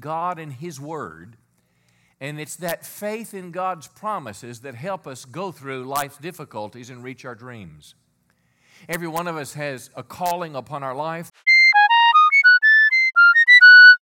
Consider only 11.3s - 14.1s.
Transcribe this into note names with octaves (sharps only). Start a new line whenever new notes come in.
C7
G#5
A#5
D#6
C#7
F#6
A6
C7
F6
A#6
B6
F#6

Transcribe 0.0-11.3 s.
God and His Word. And it's that faith in God's promises that help us go through life's difficulties and reach our dreams. Every one of us has a calling upon our life.